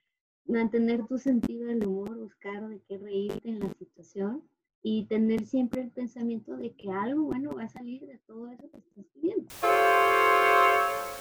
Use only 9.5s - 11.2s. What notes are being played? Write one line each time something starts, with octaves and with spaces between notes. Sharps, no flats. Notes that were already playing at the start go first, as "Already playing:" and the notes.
F4 G4 A4 C5 C#5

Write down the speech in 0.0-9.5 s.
mantener tu sentido del humor, buscar de qué reírte en la situación y tener siempre el pensamiento de que algo bueno va a salir de todo eso que estás viviendo.